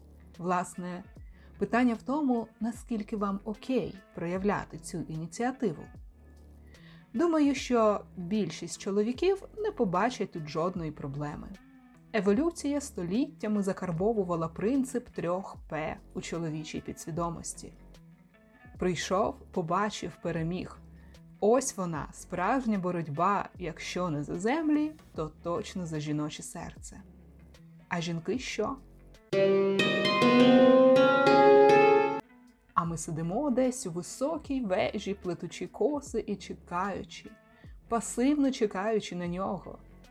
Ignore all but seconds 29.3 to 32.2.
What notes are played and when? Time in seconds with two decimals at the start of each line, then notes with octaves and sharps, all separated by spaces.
29.33 G3
29.79 D#5
30.05 C6
30.22 B3
30.40 C4
30.96 C#4
31.27 G#4
31.69 A4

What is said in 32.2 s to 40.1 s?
А ми сидимо десь у високій вежі, плетучи коси і чекаючи, пасивно чекаючи на нього